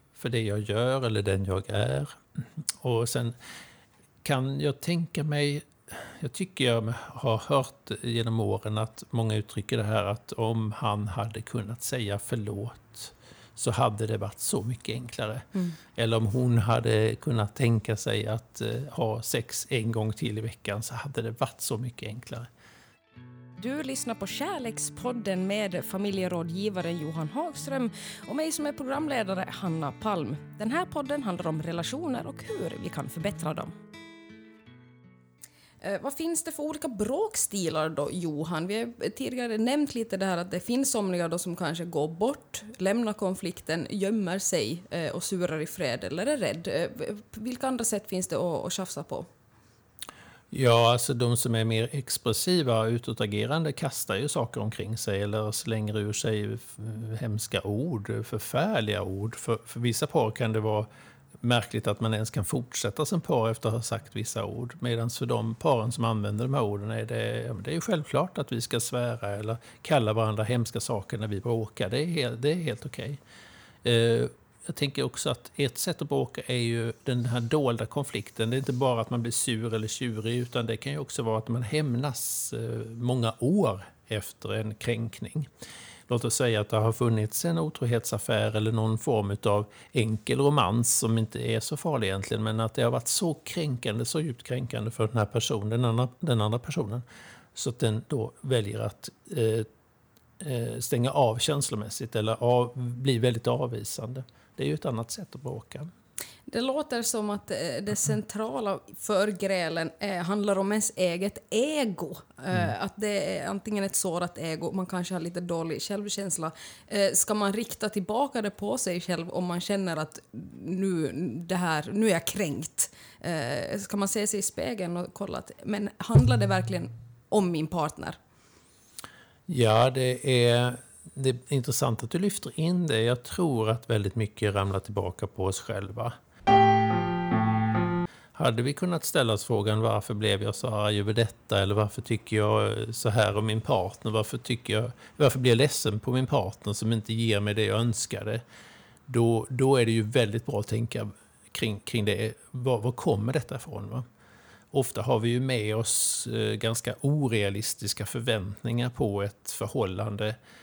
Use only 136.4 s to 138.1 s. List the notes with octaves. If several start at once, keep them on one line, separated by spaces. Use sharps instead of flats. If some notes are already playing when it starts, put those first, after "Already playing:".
A2 G4 G5
F3
A2
F3